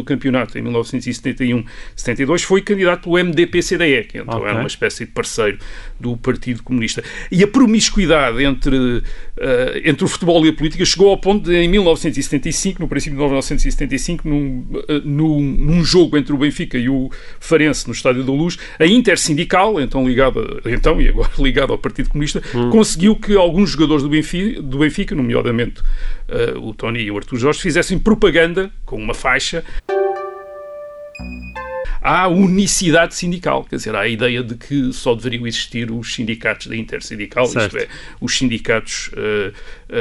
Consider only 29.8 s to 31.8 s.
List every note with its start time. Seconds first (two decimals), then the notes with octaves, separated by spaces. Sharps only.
29.89 F#4 G4 D5 G5
30.16 D5
31.15 B1 D#7
31.56 C5 A5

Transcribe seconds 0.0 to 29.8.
campeonato em 1971-72, foi candidato pelo MDP-CDE, que então okay. era uma espécie de parceiro do Partido Comunista. E a promiscuidade entre, entre o futebol e a política chegou ao ponto de, em 1975, no princípio de 1975, num, uh, num, num jogo entre o Benfica e o Farense no Estádio da Luz, a Intersindical, então ligada, então, e agora ligado ao Partido Comunista, hum. conseguiu que alguns jogadores do Benfica, do Benfica nomeadamente uh, o Tony e o Artur Jorge, fizessem propaganda com uma faixa